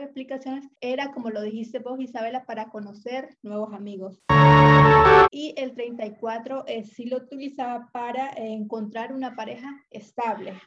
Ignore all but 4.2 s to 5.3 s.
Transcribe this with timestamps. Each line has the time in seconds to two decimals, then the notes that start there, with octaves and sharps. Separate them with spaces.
4.29 D2 C#5 A#5
4.85 A4
5.05 F#4 G4 A4 C#5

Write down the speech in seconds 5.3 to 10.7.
Y el 34% eh, sí lo utilizaba para encontrar una pareja estable.